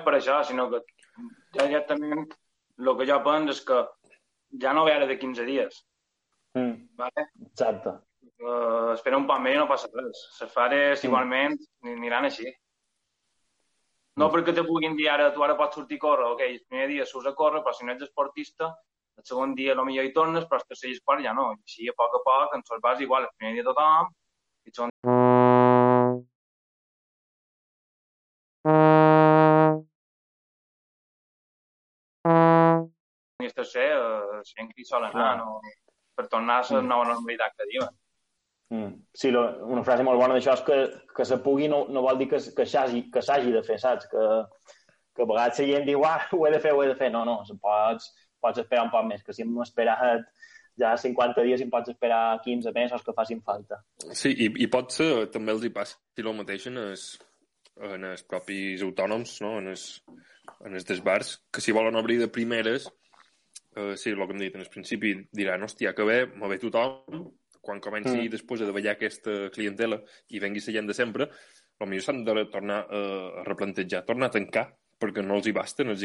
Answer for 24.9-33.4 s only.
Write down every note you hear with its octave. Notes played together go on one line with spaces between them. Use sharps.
B2
D#3
E3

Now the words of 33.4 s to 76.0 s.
dia el tercer, eh, gent que hi sol anar, no? per tornar a la Mm. nova normalitat que diuen. Mm. Sí, lo, una frase molt bona d'això és que, que se pugui no, no vol dir que, que s'hagi de fer, saps? Que, que a vegades la gent diu, ah, ho he de fer, ho he de fer. No, no, pots, pots esperar un poc més, que si hem esperat ja 50 dies i em pots esperar 15 mesos que facin falta. Sí, i, i pot ser, també els hi passa el mateix en els, en els propis autònoms, no? en, els, en els desbars, que si volen obrir de primeres, eh, sí, el que hem dit, en el principi diran, hòstia, que bé, me ve tothom, quan comenci mm. després a davallar aquesta clientela i vengui la gent de sempre, potser s'han de tornar eh, a replantejar, tornar a tancar, perquè no els hi basten els